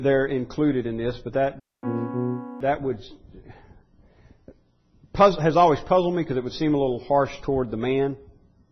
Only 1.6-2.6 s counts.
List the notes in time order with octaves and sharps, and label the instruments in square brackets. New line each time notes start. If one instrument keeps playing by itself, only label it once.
[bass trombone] A#2 [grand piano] B3 C#4
[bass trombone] B2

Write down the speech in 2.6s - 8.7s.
that would, puzzle, has always puzzled me because it would seem a little harsh toward the man